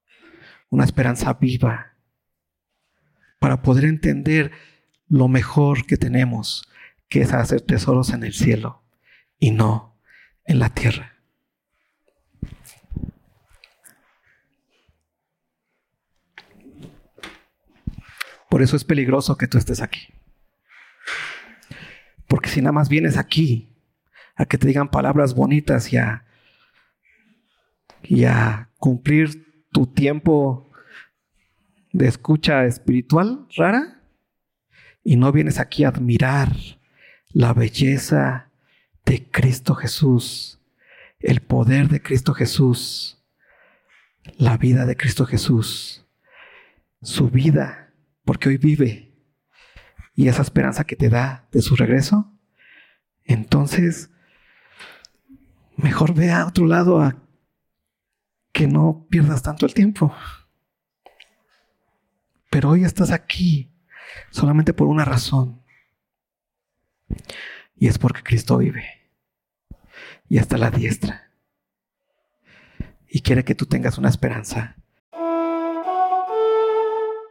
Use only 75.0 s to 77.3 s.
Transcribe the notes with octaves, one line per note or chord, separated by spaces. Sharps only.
E4
F#4
A4